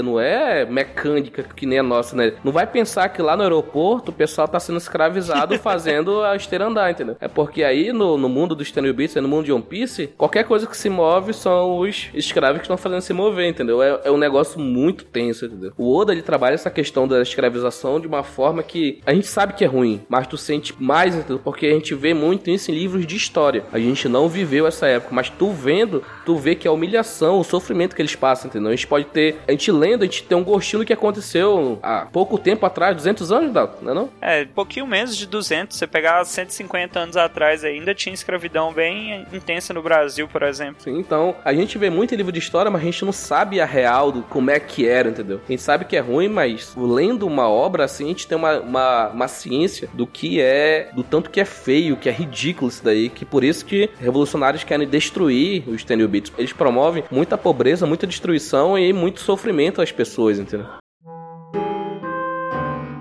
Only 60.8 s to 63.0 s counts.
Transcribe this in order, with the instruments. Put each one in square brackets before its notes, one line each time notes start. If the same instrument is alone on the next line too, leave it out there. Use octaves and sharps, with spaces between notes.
[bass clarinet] E3
[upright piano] E3 G3 G#3 [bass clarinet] G#4
[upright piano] E3 [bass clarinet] C5
[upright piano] D#2 D3 B3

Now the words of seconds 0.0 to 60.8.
Não é mecânica que nem a nossa, né? Não vai pensar que lá no aeroporto o pessoal tá sendo escravizado fazendo a esteira andar, entendeu? É porque aí no, no mundo dos Tenryubits, no mundo de One Piece, qualquer coisa que se move são os escravos que estão fazendo se mover, entendeu? É, é um negócio muito muito tenso, entendeu? O Oda ele trabalha essa questão da escravização de uma forma que a gente sabe que é ruim, mas tu sente mais, entendeu? Porque a gente vê muito isso em livros de história. A gente não viveu essa época, mas tu vendo, tu vê que a humilhação, o sofrimento que eles passam, entendeu? A gente pode ter, a gente lendo, a gente tem um gostinho do que aconteceu há pouco tempo atrás, 200 anos, não é não? É, pouquinho menos de 200. Você pegar 150 anos atrás ainda tinha escravidão bem intensa no Brasil, por exemplo. Sim, então a gente vê muito livro de história, mas a gente não sabe a real do como é que era, entendeu? A gente sabe que é ruim, mas lendo uma obra assim, a gente tem uma, uma, uma ciência do que é, do tanto que é feio, que é ridículo isso daí, que por isso que revolucionários querem destruir os Tenryubits. Eles promovem muita pobreza, muita destruição e muito sofrimento às pessoas, entendeu?